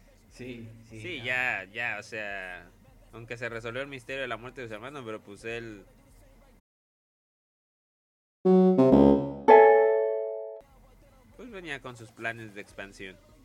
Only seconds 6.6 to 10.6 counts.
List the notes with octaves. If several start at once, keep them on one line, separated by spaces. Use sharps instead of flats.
F#3
C3
C#2
A4 C#5 E5 G#5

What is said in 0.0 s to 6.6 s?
Sí, sí. Sí, ya, ya, o sea, aunque se resolvió el misterio de la muerte de su hermano, pero pues él